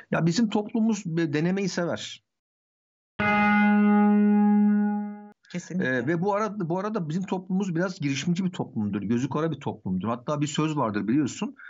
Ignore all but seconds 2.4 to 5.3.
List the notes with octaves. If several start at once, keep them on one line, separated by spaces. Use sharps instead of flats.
G#3 G#4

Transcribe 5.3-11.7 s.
Kesinlikle. Ee, ve bu arada bu arada bizim toplumumuz biraz girişimci bir toplumdur. Gözü kara bir toplumdur. Hatta bir söz vardır biliyorsun.